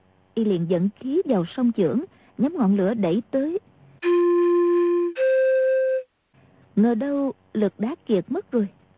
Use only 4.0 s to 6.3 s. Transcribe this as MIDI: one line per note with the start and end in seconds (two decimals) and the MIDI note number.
4.04 5.07 65
5.17 5.96 72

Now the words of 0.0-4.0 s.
Y liền dẫn khí vào sông chưởng, nhắm ngọn lửa đẩy tới.